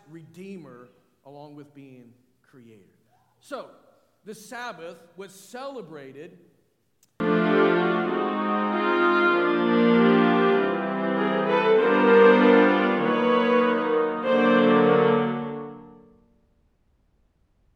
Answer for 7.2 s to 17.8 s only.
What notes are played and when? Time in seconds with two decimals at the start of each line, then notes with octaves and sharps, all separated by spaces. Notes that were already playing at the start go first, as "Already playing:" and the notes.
Already playing: F3 A3 D4 F4
7.47 G4 A4
7.77 F#4
8.09 G#3 C4 D#4 F#4
8.71 F4
9.31 F3 A#3 D4
9.93 F4 G4
10.55 E3 G3 C4
11.17 G#4 A#4
11.47 A4 B4
11.78 G3 B3 D4 F4 A#4 C5
13.01 D#3 F#3 A#3 D#4 B4 C#5
14.24 D3 F#3 A#3 D4 C5 D5